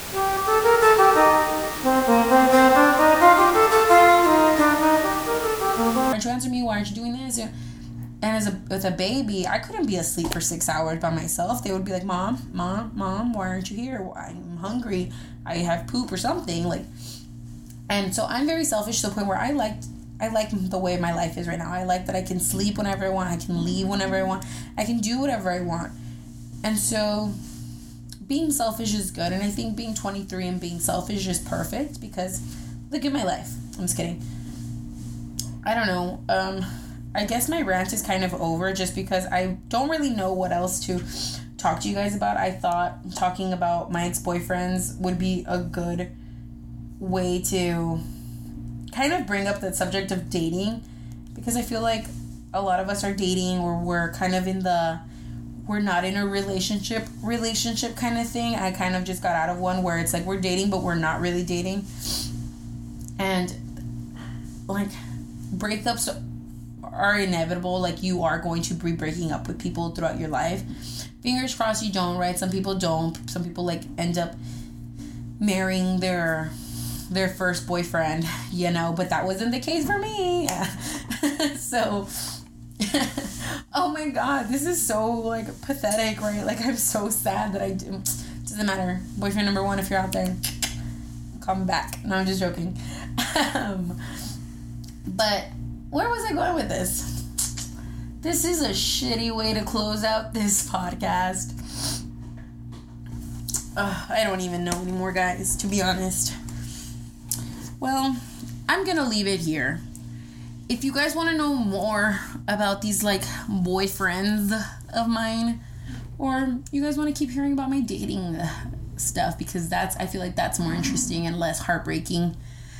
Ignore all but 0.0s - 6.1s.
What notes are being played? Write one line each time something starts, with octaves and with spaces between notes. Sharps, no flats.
G4
A4
A#4
A4
G4
D#4
C4
A#3
C4
C4
D4
D#4
F4
G4
A4
A4
F4
F4
D#4
D4
D#4
G4
A#4
A4
G4
A#3
C4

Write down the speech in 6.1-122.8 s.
aren't you answering me? Why aren't you doing this?" And as a with a baby, I couldn't be asleep for six hours by myself. They would be like, "Mom, mom, mom, why aren't you here? I'm hungry. I have poop or something." Like, and so I'm very selfish to the point where I like I like the way my life is right now. I like that I can sleep whenever I want. I can leave whenever I want. I can do whatever I want. And so being selfish is good. And I think being 23 and being selfish is perfect because look at my life. I'm just kidding. I don't know. Um, I guess my rant is kind of over just because I don't really know what else to talk to you guys about. I thought talking about my ex boyfriends would be a good way to kind of bring up the subject of dating because I feel like a lot of us are dating or we're kind of in the we're not in a relationship relationship kind of thing. I kind of just got out of one where it's like we're dating but we're not really dating. And like breakups are inevitable. Like you are going to be breaking up with people throughout your life. Fingers crossed you don't, right? Some people don't. Some people like end up marrying their their first boyfriend, you know, but that wasn't the case for me. so oh my god, this is so like pathetic, right? Like I'm so sad that I do. Doesn't matter. Boyfriend number one, if you're out there, come back. No, I'm just joking. um, but where was I going with this? This is a shitty way to close out this podcast. I don't even know anymore, guys, to be honest. Well, I'm gonna leave it here. If you guys want to know more about these like boyfriends of mine, or you guys want to keep hearing about my dating stuff because that's I feel like that's more interesting and less heartbreaking